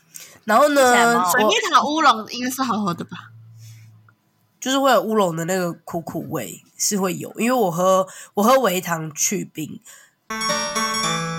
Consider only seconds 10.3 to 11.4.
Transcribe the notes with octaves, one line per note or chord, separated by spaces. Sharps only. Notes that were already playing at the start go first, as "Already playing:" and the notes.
Already playing: A3
C#6
D4 A#5
A3 C#6
C#6
E3 D6